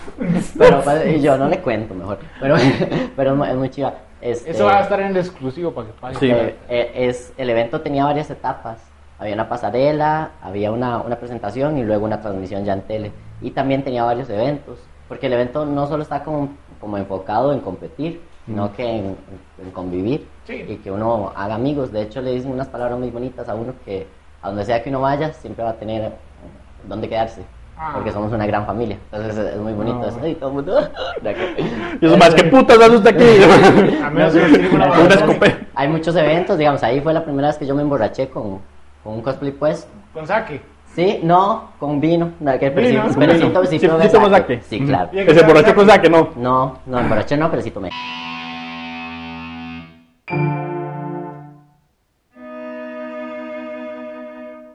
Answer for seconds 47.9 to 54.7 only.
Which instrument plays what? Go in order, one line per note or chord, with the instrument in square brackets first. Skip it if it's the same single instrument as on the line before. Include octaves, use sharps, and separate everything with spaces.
[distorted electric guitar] E2 B5
[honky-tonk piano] D3 F3 D7
[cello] B3 D#4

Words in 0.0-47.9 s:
pero, pues, y yo no le cuento mejor. Pero, pero es muy chiva. Este, Eso va a estar en el exclusivo para que paguen. Sí. eh, eh, es, el evento tenía varias etapas. Había una pasarela, había una, una presentación y luego una transmisión ya en tele. Y también tenía varios eventos, porque el evento no solo está como, como enfocado en competir, sino que en, en convivir Sí. y que uno haga amigos. De hecho, le dicen unas palabras muy bonitas a uno que a donde sea que uno vaya, siempre va a tener eh, dónde quedarse. Ah. Porque somos una gran familia. Entonces es, muy bonito. Eso, y todo el mundo... Y eso más, ¿qué putas hace usted aquí? A menos que. Hay muchos eventos, digamos, ahí fue la primera vez que yo me emborraché con, con un cosplay pues. Con saque. Sí, no, con vino. No, que pero sí, Vino. pero sí, Vino. to- sí Sí, tomé sí saque. Sí, claro. Que borrachó con saque, no. No, no, emborraché no, pero sí tomé.